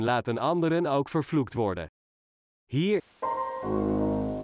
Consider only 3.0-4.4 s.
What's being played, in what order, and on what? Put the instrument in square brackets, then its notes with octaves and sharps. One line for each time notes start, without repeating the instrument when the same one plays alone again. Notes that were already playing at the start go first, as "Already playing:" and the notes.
[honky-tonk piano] C5 A#5 C6
[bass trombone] G#1 [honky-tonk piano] F#4
[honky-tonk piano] D#4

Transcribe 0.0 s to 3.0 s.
laten anderen ook vervloekt worden. Hier